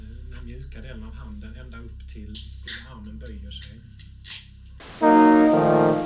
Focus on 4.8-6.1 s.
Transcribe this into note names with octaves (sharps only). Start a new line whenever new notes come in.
F#3 A#3 D#4
A#2 D#3 F3 A3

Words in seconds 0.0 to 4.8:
den här mjuka delen av handen ända upp till till armen böjer sig.